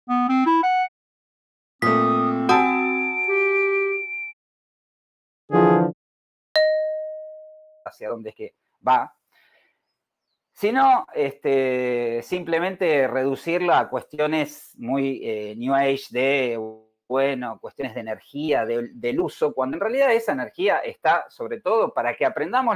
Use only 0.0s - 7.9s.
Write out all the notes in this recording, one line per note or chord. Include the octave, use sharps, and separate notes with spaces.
B3
C4
E4
F#5
A#2 A3 C4 D#6 B6
F#4 F#5 G#5 A5 D#6 E6 D7
G4
D3 E3 F3 G#4
D#5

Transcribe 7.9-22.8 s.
hacia dónde es que va, sino este, simplemente reducirlo a cuestiones muy eh, New Age de, bueno, cuestiones de energía, del uso, cuando en realidad esa energía está sobre todo para que aprendamos